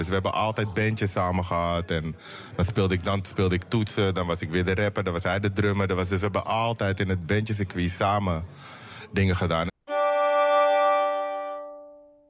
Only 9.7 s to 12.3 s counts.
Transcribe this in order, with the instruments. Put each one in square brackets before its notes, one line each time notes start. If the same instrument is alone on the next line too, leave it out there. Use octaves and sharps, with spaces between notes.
[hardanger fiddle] D4 G4